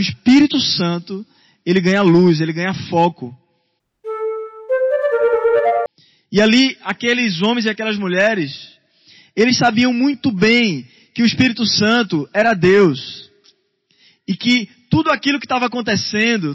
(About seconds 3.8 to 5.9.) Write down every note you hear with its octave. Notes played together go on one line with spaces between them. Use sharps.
A4
C5
D5
D5
A#4
A#4
A4
A#4
D5
F5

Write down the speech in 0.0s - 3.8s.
Espírito Santo, ele ganha luz, ele ganha foco.